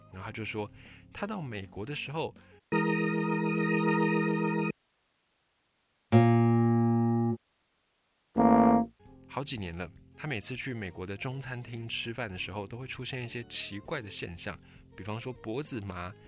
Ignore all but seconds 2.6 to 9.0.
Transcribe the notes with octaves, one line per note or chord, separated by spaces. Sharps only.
E3 G#3 A#4 A#5 D#6
A#2
A1 A#3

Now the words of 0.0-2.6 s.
然后他就说，他到美国的时候